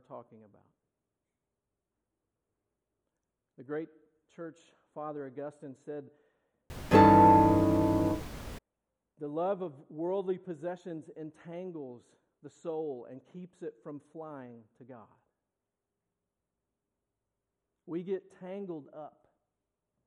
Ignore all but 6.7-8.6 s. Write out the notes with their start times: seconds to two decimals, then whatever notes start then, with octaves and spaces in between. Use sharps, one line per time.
6.91 G2 D#3 E3 C#4 A4 A5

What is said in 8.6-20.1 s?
The love of worldly possessions entangles the soul and keeps it from flying to God. We get tangled up